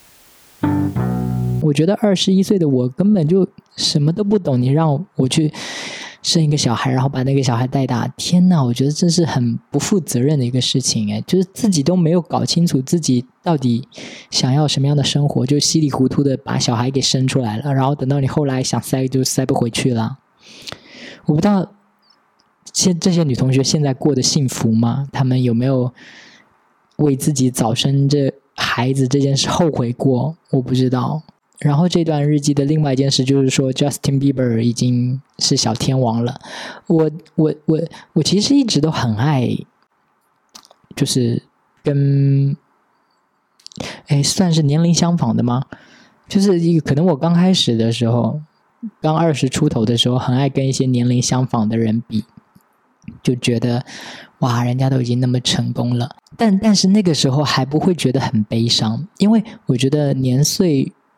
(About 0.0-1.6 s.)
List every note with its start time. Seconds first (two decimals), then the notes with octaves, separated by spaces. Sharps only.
0.63 G1 G2 C3 D4
0.95 B1 B2